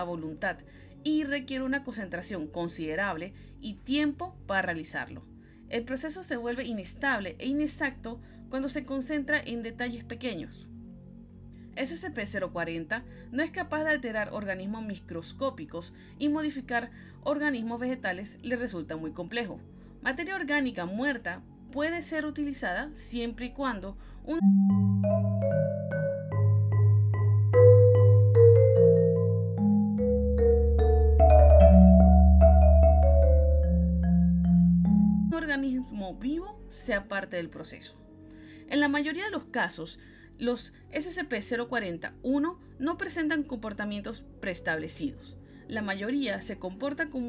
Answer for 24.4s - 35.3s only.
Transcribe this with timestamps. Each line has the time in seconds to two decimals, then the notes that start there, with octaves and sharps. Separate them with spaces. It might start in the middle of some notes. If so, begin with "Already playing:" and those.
Already playing: G3
24.70 G#2
25.04 D#5
25.10 G#2 E5
25.42 C#5
25.51 D#3 D5
25.91 D#3 C#5
26.31 G#2
26.72 G#2
27.14 G#2
27.53 G#2 B4
27.95 G#2
28.35 G#2 A#4
28.56 C5
28.76 E3 A#4
28.96 A#4
29.17 G#2
29.58 G#3
29.98 D2 B4
30.38 D2 A#4
30.79 D2 A4
31.19 D2 E5
31.30 D#5
31.39 D5
31.50 D#5
31.60 F#3 E5
32.01 D2
32.41 D2 E5
32.62 D#5
32.83 D2 E5
33.03 C#5
33.22 D#2 C5
33.63 F3
34.03 F3
34.45 F3
34.85 G#3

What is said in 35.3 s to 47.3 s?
organismo vivo sea parte del proceso. En la mayoría de los casos, los SCP-041 no presentan comportamientos preestablecidos. La mayoría se comporta como